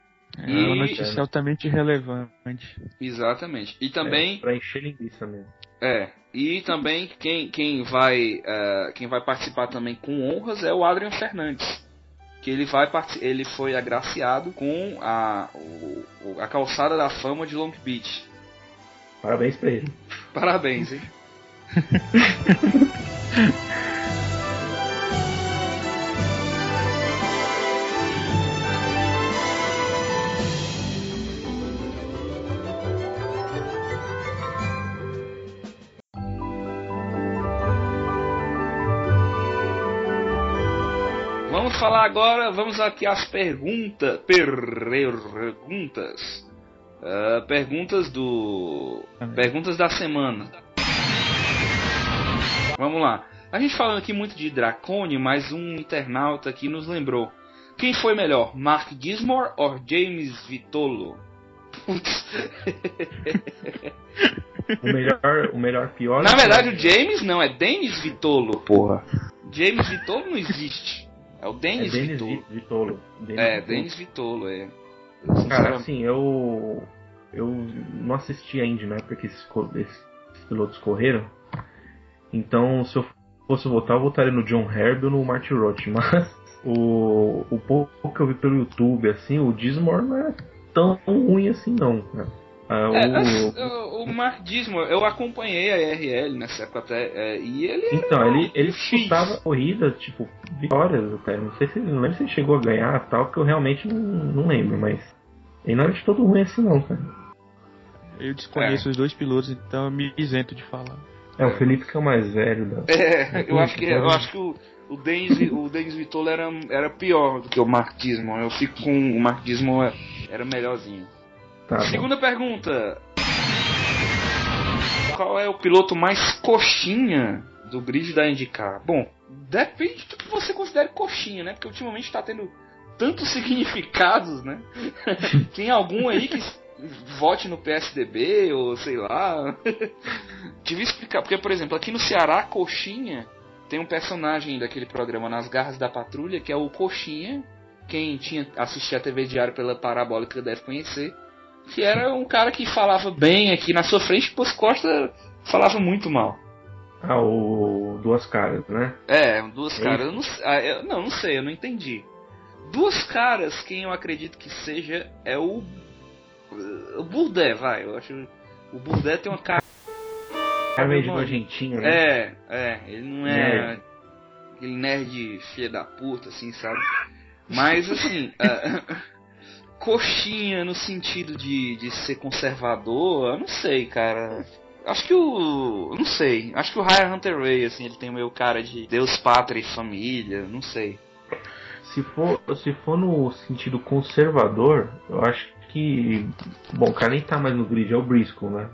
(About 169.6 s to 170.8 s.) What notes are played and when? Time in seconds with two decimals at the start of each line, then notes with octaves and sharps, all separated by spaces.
169.85 A4
170.29 D#4 D5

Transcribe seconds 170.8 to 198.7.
Cara meio argentino, né? É, é. Ele não é. é aquele nerd filha da puta, assim, sabe? Mas, assim, uh, coxinha no sentido de, de ser conservador, eu não sei, cara. Acho que o. Não sei. Acho que o Ryan Hunter Ray, assim, ele tem o meu cara de Deus, pátria e família, não sei. Se for, se for no sentido conservador, eu acho que. Bom, o cara nem tá mais no grid, é o Briscoe, né?